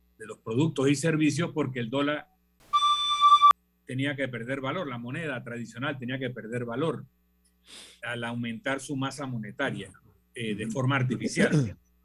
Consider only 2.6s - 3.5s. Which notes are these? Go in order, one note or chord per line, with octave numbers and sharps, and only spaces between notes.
D6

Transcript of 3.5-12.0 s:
tenía que perder valor, la moneda tradicional tenía que perder valor al aumentar su masa monetaria eh, de forma artificial.